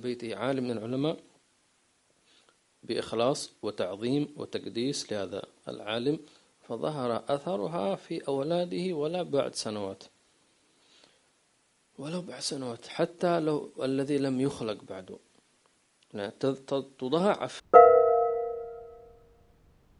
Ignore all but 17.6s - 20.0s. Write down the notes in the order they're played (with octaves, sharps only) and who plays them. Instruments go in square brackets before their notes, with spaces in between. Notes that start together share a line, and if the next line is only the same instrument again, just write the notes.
[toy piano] A#4 B4 E5 F5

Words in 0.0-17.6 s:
بيته عالم من العلماء بإخلاص وتعظيم وتقديس لهذا العالم فظهر أثرها في أولاده ولا بعد سنوات. ولو بعد سنوات حتى لو الذي لم يخلق بعده تضاعف